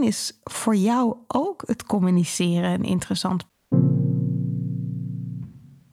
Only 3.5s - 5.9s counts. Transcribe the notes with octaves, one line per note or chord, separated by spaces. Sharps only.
A#2 C#3 F3 A#3 C4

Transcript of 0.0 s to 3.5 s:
is voor jou ook het communiceren een interessant